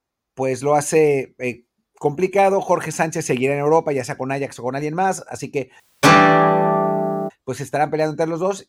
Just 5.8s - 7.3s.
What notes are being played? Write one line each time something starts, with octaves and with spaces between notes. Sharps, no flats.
E3 G3 A3 D4 D5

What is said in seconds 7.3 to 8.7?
pues estarán peleando entre los dos.